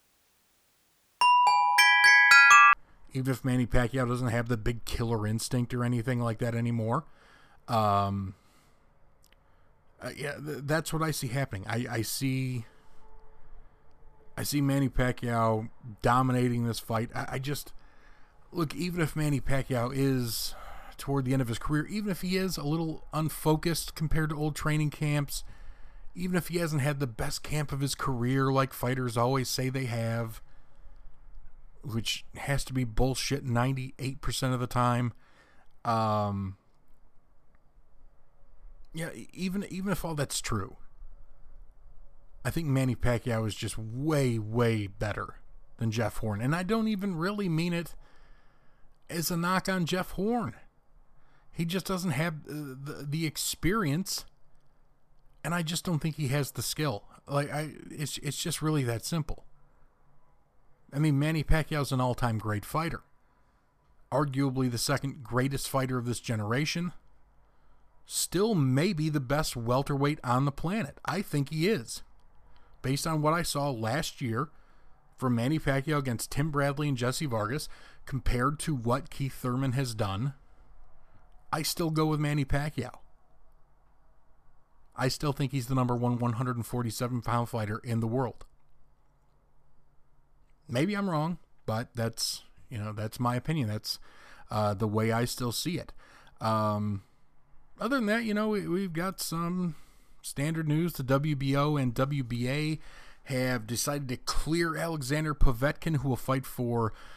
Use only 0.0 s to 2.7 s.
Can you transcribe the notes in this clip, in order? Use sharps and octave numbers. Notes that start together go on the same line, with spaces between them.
B5
G#5
G#6 B6 D7 G7
G#6 B6 C#7
F6 G#6 B6 D#7
D6 E7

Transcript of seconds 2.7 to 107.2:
even if Manny Pacquiao doesn't have the big killer instinct or anything like that anymore. Um, uh, yeah, th- that's what I see happening. I, I see. I see Manny Pacquiao dominating this fight. I, I just look, even if Manny Pacquiao is toward the end of his career, even if he is a little unfocused compared to old training camps, even if he hasn't had the best camp of his career like fighters always say they have, which has to be bullshit 98% of the time. Um, yeah, even even if all that's true, I think Manny Pacquiao is just way way better than Jeff Horn, and I don't even really mean it as a knock on Jeff Horn. He just doesn't have uh, the, the experience, and I just don't think he has the skill. Like I, it's it's just really that simple. I mean, Manny Pacquiao's an all-time great fighter, arguably the second greatest fighter of this generation. Still, maybe the best welterweight on the planet. I think he is, based on what I saw last year from Manny Pacquiao against Tim Bradley and Jesse Vargas, compared to what Keith Thurman has done I still go with Manny Pacquiao. I still think he's the number one 147 pound fighter in the world. Maybe I'm wrong, but that's you know that's my opinion. That's uh, the way I still see it. Um, other than that, you know, we, we've got some standard news. The WBO and WBA have decided to clear Alexander Povetkin, who will fight for